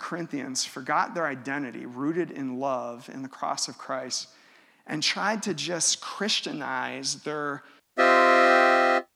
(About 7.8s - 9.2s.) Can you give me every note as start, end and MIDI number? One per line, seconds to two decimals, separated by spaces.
7.98 8.97 60
7.98 8.97 65
7.98 8.97 67
7.98 8.97 75
7.98 8.97 76